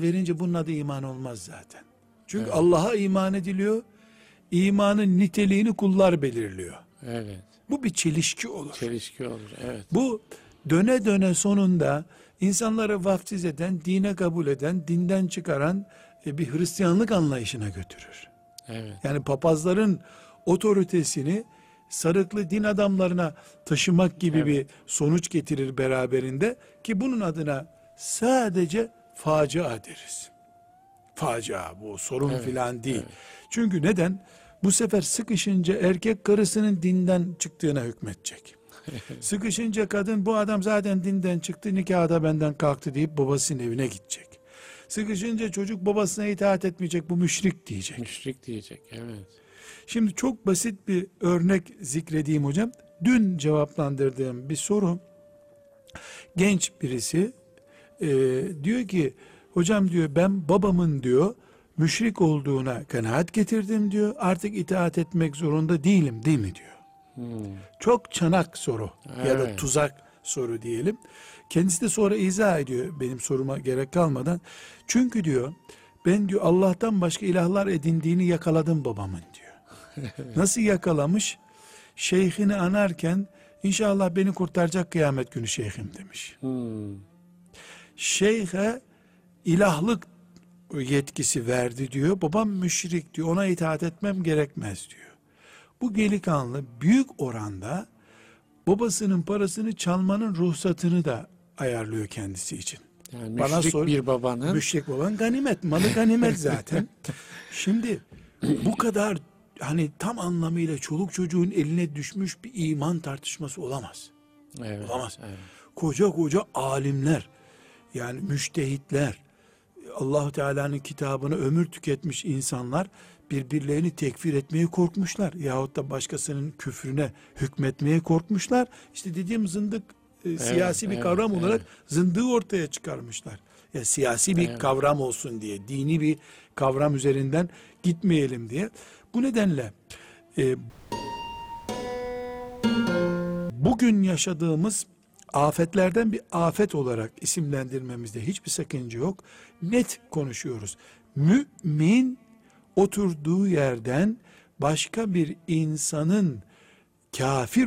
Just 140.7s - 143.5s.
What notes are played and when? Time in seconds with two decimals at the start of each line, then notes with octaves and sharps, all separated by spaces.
140.92 A#5
141.69 B3
142.63 A#3
142.87 F3